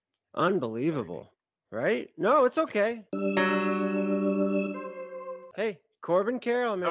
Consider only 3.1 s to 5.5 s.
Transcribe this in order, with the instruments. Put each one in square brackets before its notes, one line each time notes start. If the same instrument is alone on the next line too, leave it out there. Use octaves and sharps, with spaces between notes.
[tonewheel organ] G3 D4 E6
[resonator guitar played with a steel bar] F#3
[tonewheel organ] C5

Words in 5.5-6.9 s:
Hey, Corbin Carroll, man.